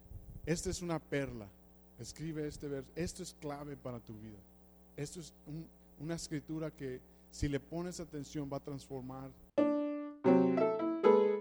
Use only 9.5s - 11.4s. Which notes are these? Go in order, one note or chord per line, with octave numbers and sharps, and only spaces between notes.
D4
C3 F#3 C4
A4 E5
E4
G#3 G#4 A4 B4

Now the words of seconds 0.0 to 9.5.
Esta es una perla. Escribe este verso. Esto es clave para tu vida. Esto es una escritura que si le pones atención va a transformar